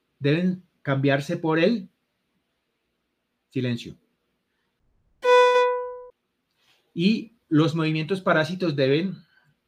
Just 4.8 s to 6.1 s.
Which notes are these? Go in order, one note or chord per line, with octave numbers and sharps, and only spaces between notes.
B4